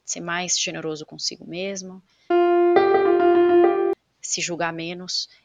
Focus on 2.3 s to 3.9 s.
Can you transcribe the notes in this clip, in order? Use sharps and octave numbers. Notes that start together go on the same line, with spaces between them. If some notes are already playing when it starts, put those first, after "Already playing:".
Already playing: F4
G4
G4
F4
F4
F4
F4
G4